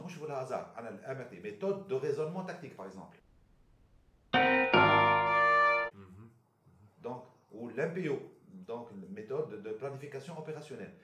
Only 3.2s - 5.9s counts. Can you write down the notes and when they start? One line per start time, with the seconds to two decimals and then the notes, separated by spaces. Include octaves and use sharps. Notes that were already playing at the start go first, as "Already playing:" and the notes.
4.34 C4 A#4 B4 F#5
4.74 G#1 F4 A#4 D5 A5 F6
5.25 D5